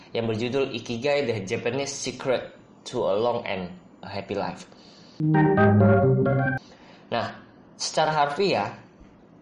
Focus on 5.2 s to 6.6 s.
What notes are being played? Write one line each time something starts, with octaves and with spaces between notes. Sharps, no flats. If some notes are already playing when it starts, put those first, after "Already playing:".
Already playing: D#3
G3 G5 A#5
G#2 D#5 G5
G3 C#5 F5
C3
C3 C#5 F5
G5